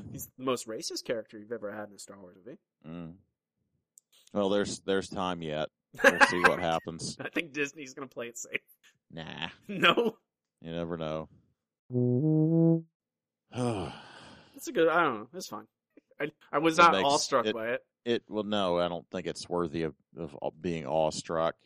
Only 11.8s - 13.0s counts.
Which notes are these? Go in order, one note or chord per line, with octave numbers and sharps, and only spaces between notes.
B2
D#3
E3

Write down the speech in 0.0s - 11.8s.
He's the most racist character you've ever had in a Star Wars movie. Mm. Well, there's there's time yet. We'll see what happens. I think Disney's gonna play it safe. Nah, no, you never know.